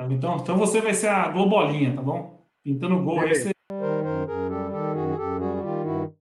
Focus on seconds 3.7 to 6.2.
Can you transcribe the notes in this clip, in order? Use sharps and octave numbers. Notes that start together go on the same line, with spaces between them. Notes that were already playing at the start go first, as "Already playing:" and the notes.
Already playing: G3
D#3 A#4 C5
F#2 A#4 C5
F#2 G#4 A#4
G3 G4 A4
D#3 G4 A4
F#2 F#4 G#4
G#4
F#2 G4 A4
G3 F#4 G#4
F#4
D#3 F4 G4
G2 E4 F#4